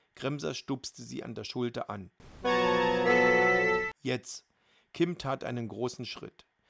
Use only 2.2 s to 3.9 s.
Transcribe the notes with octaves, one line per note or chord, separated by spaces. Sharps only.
B2 F3 F#3 B3 A5 A#5 C#6 G#6
B3 A4 E6 B6